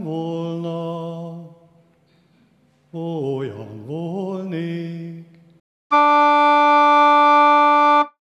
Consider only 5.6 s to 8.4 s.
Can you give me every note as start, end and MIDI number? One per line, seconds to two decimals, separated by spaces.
5.92 8.01 62
5.92 8.01 86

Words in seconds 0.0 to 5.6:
volna, olyan volnék,